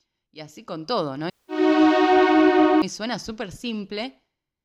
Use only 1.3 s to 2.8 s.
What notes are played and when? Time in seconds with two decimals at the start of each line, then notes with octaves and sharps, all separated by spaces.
1.47 D#4 F#4
1.88 D#4 F#4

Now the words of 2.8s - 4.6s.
Y suena súper simple,